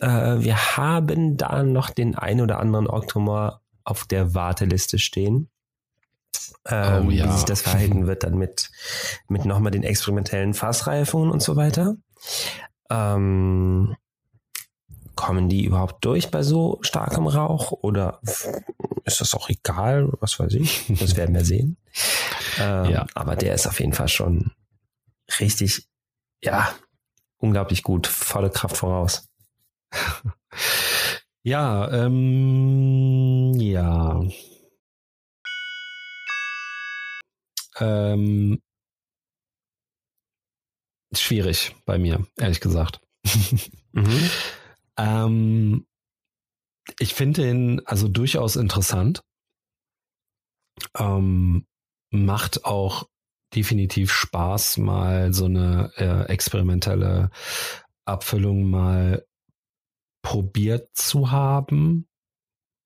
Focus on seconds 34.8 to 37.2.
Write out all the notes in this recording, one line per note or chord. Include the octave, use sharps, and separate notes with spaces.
F#6 C#7 F#7
D6 G#6 C#7 E7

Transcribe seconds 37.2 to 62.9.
Ähm, schwierig bei mir, ehrlich gesagt. mhm. ähm, ich finde ihn also durchaus interessant. Ähm, macht auch definitiv Spaß, mal so eine äh, experimentelle Abfüllung mal probiert zu haben.